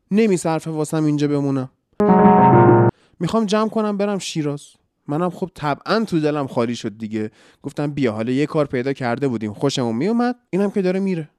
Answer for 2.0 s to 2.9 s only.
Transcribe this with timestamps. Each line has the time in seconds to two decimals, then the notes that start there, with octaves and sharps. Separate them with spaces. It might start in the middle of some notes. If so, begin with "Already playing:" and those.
Already playing: G#3
2.08 F#3
2.19 G#3
2.24 F#3
2.38 C3
2.53 A#2
2.68 A#2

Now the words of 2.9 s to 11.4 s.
می‌خوام جمع کنم برم شیراز. منم خب طبعا تو دلم خالی شد دیگه. گفتم بیا حالا یه کار پیدا کرده بودیم. خوشمون میومد. اینم که داره میره.